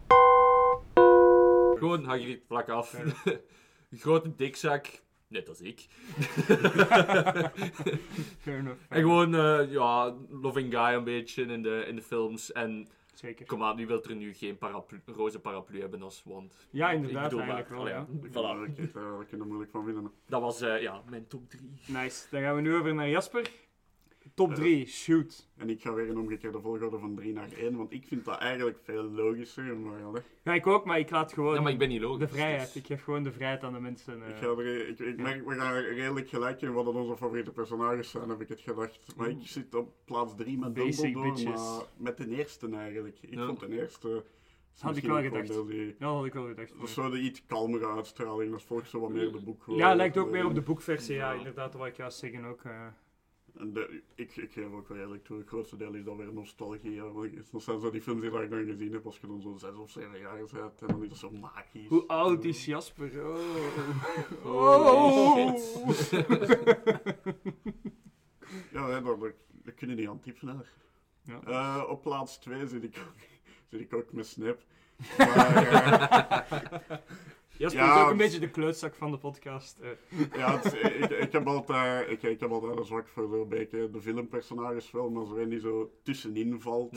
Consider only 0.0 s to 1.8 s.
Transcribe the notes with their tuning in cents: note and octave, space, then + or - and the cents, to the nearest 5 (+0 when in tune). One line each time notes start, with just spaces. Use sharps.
B4 +0 G5 -25 C6 +0
F4 +20 B4 -5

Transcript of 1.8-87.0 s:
Gewoon Hagrid, vlak af. Grote dikzak, net als ik. Fair enough. En gewoon, eh, ja, loving guy een beetje in de, in de films. En Zeker. kom aan, wie wil er nu geen paraplu, roze paraplu hebben als wand? Ja, inderdaad, Ik bedoel eigenlijk maar, wel, ja. Ik Voilà. ik, er moeilijk van winnen. Dat was, eh, ja, mijn top 3. Nice. Dan gaan we nu over naar Jasper. Top Eh, 3, shoot. En ik ga weer in omgekeerde volgorde van 3 naar 1, want ik vind dat eigenlijk veel logischer. Maar ja, hè. Ja, ik ook, maar ik laat gewoon Ja, maar ik ben niet logisch. de vrijheid. dus- Ik geef gewoon de vrijheid aan de mensen. ik, eh. ga er, ik, ik merk, we gaan redelijk gelijk in wat onze favoriete personages zijn, heb ik het gedacht. Maar ik zit op plaats 3 met Basic Dumbledore, bitches. maar met de eerste eigenlijk. Ik Ja. vond de eerste... Had ik wel gedacht. Die, Ja, dat had ik wel gedacht. dat is zo de iets kalmere uitstraling, dat volgt zo wat meer de boek. Ja, lijkt ook meer op de boekversie. Ja, Ja. inderdaad, wat ik juist zeggen ook. eh. En de, ik, ik geef ook wel eerlijk toe, het grootste deel is dan weer nostalgie. Ja. Dat zijn zo die films die dat ik dan gezien heb als je dan zo'n 6 of 7 jaar bent. En dan is het zo magisch. Hoe oud is Jasper? Oh. Holy Ja, hè, dat, dat, dat kun je niet aan tippen. Ja. Eh, op plaats 2 zit ik ook, zit ik ook met Snap. Maar, eh, Jasper Ja, is ook een het- beetje de kleutzak van de podcast. ja, is- ik, ik, heb altijd, ik, ik heb altijd een zwak voor zo'n beetje de filmpersonages wel, maar zo een die zo tussenin valt.